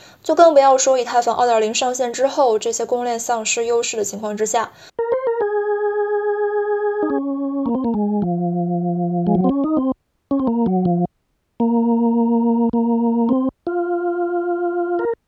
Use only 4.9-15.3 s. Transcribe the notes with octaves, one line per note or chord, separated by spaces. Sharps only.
A#4
C5
A#4
G#4
D#4
C#4
A#3
C4
A#3
G#3
F3
G#3
F#3
C4
C#4
D#4
C4
C#4
C4
A#3
F#3
F3
A#3
A#3
C4
F4
A#4